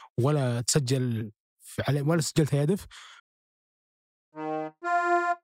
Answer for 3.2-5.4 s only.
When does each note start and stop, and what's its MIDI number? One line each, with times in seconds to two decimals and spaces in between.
4.35 4.67 51
4.84 5.32 65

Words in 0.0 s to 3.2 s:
ولا تسجل علي ولا سجلت هدف.